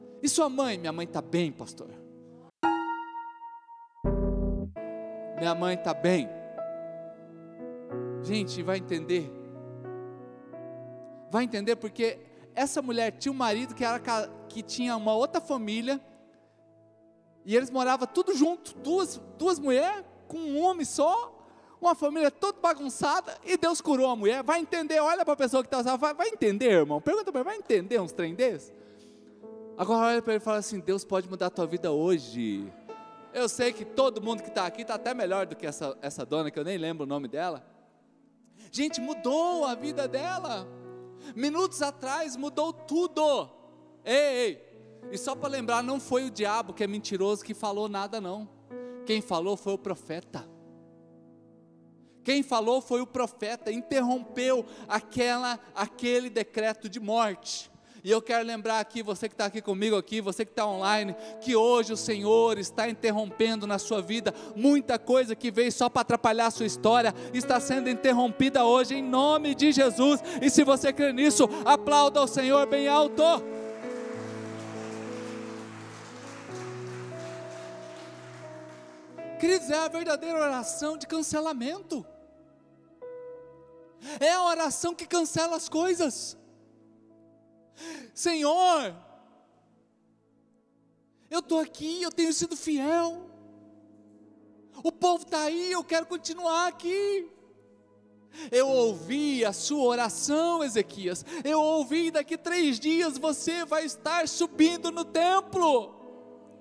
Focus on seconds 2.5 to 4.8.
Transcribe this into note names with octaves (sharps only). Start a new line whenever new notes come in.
E4 G#5 A#5 F6
F#1 E2 G3